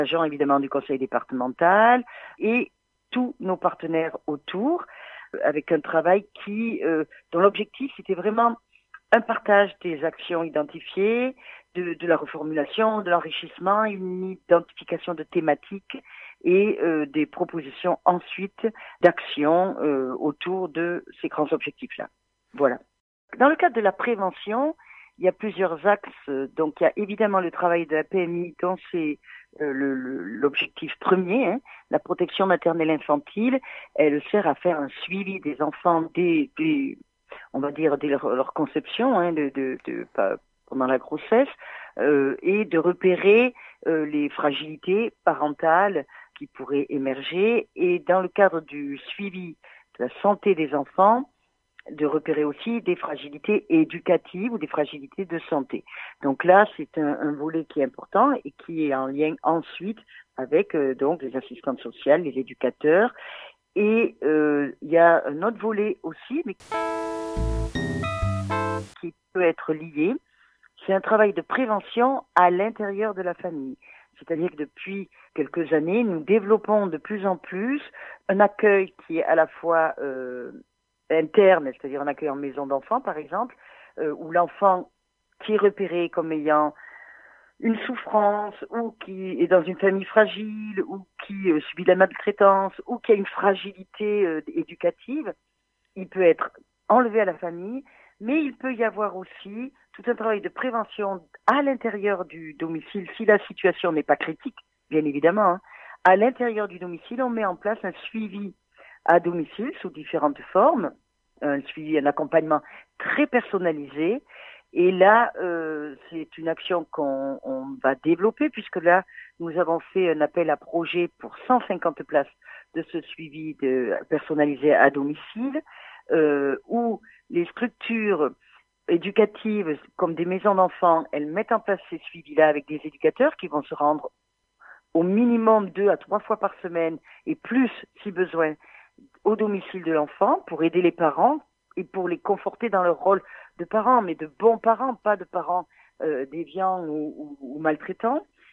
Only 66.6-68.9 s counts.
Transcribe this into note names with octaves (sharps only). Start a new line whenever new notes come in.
E4 A4
A1 A#2
E2 G2 C3 A#6
E5 D#6
G2
E4 A4 C5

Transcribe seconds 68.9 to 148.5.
qui peut être lié, c'est un travail de prévention à l'intérieur de la famille. C'est-à-dire que depuis quelques années, nous développons de plus en plus un accueil qui est à la fois euh, interne, c'est-à-dire un accueil en maison d'enfants, par exemple, euh, où l'enfant qui est repéré comme ayant une souffrance ou qui est dans une famille fragile ou qui euh, subit de la maltraitance ou qui a une fragilité euh, éducative, il peut être enlevé à la famille, mais il peut y avoir aussi tout un travail de prévention à l'intérieur du domicile si la situation n'est pas critique, bien évidemment. Hein. À l'intérieur du domicile, on met en place un suivi à domicile sous différentes formes, un suivi, un accompagnement très personnalisé. Et là, euh, c'est une action qu'on va développer puisque là, nous avons fait un appel à projet pour 150 places de ce suivi de, personnalisé à domicile, euh, où les structures éducatives comme des maisons d'enfants, elles mettent en place ces suivis-là avec des éducateurs qui vont se rendre au minimum deux à trois fois par semaine et plus si besoin au domicile de l'enfant pour aider les parents et pour les conforter dans leur rôle de parents, mais de bons parents, pas de parents euh, déviants ou, ou, ou, maltraitants,